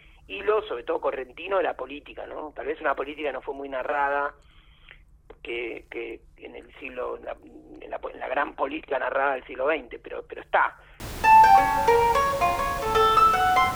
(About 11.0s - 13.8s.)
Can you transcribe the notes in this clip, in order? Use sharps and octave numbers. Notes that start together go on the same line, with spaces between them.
A5
G5
C#4
A#4
C#5
F4
C#5
A4
A4
E6
F#5
C6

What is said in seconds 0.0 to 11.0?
hilos, sobre todo correntino, de la política, ¿no? Tal vez una política no fue muy narrada, que, que en el siglo, en la- en la gran política narrada del siglo XX, pero, pero está.